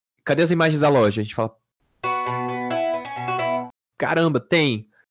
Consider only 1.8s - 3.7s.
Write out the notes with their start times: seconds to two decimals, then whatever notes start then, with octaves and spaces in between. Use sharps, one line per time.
2.04 B3 F#4
2.26 B2
2.48 B3
2.70 B3 E4
2.94 B3
3.05 C#4
3.16 B2
3.28 F#4
3.38 B3 E4